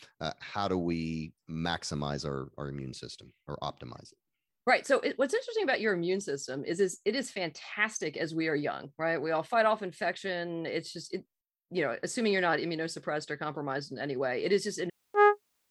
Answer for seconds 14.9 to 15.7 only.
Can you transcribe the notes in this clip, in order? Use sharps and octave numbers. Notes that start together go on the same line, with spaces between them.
G#4